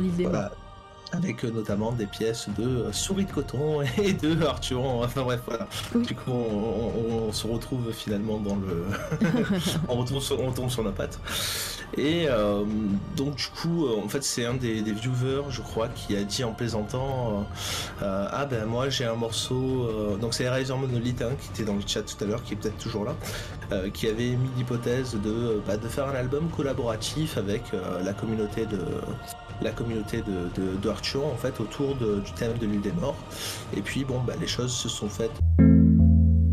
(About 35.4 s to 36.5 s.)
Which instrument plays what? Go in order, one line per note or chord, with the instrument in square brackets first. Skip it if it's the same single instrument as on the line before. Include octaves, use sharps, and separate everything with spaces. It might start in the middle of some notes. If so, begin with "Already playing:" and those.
Already playing: [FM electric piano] E2
E3 A3 C4
E2